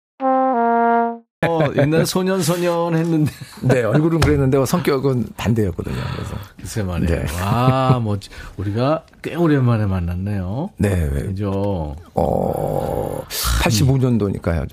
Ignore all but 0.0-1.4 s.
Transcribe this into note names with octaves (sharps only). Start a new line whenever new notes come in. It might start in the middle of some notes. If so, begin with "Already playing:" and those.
C4
A#3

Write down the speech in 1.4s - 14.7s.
옛날 소년 소년 했는데 네, 얼굴은 그랬는데 성격은 반대였거든요. 그래서. 글쎄 말이에요. 네. 와 멋지. 우리가 꽤 오랜만에 만났네요. 네, 그죠. 어, 85년도니까요.